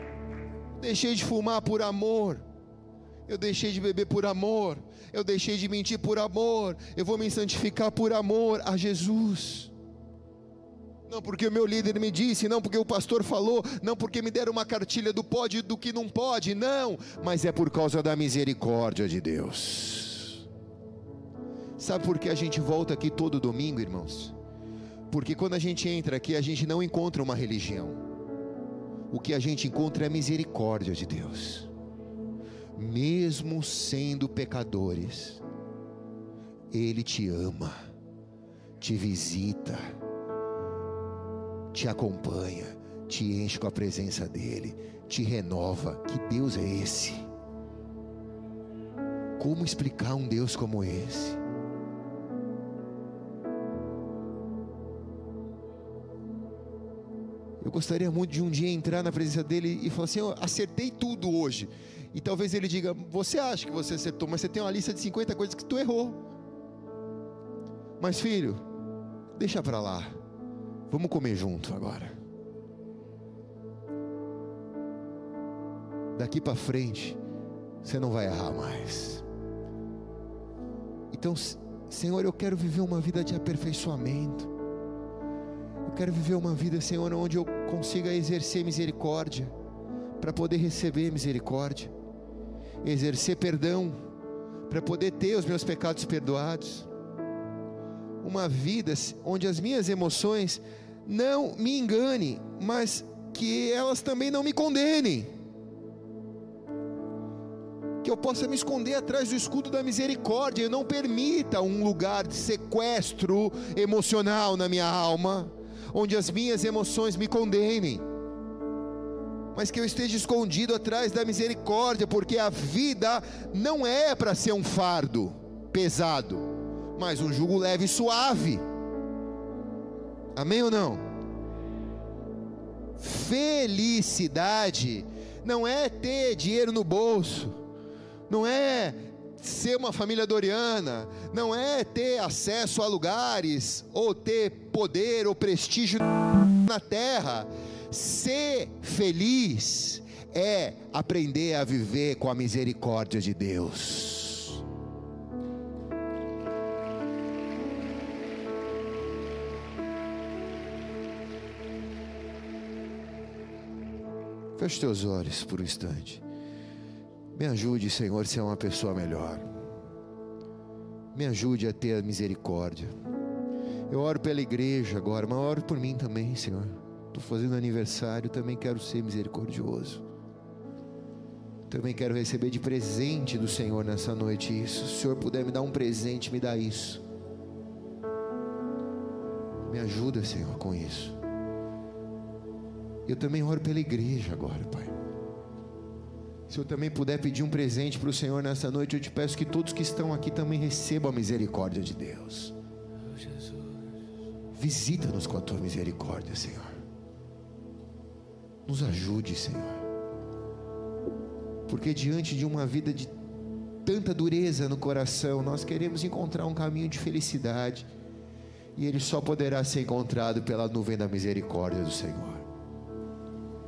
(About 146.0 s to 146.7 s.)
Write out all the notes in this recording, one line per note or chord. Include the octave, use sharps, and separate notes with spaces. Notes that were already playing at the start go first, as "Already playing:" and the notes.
Already playing: E3 A3 D4
G3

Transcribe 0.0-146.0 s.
Deixei de fumar por amor. Eu deixei de beber por amor eu deixei de mentir por amor, eu vou me santificar por amor a Jesus. Não porque o meu líder me disse, não porque o pastor falou, não porque me deram uma cartilha do pode e do que não pode, não, mas é por causa da misericórdia de Deus. Sabe por que a gente volta aqui todo domingo, irmãos? Porque quando a gente entra aqui, a gente não encontra uma religião. O que a gente encontra é a misericórdia de Deus mesmo sendo pecadores, Ele te ama, te visita, te acompanha, te enche com a presença dEle, te renova. Que Deus é esse? Como explicar um Deus como esse? Eu gostaria muito de um dia entrar na presença dele e falar assim: eu acertei tudo hoje. E talvez ele diga: Você acha que você acertou, mas você tem uma lista de 50 coisas que tu errou. Mas filho, deixa para lá. Vamos comer junto agora. Daqui para frente, você não vai errar mais. Então, Senhor, eu quero viver uma vida de aperfeiçoamento. Eu quero viver uma vida, Senhor, onde eu consiga exercer misericórdia, para poder receber misericórdia exercer perdão, para poder ter os meus pecados perdoados. Uma vida onde as minhas emoções não me enganem, mas que elas também não me condenem. Que eu possa me esconder atrás do escudo da misericórdia, e não permita um lugar de sequestro emocional na minha alma, onde as minhas emoções me condenem mas que eu esteja escondido atrás da misericórdia, porque a vida não é para ser um fardo pesado, mas um jugo leve e suave. Amém ou não? Felicidade não é ter dinheiro no bolso, não é ser uma família doriana, não é ter acesso a lugares, ou ter poder ou prestígio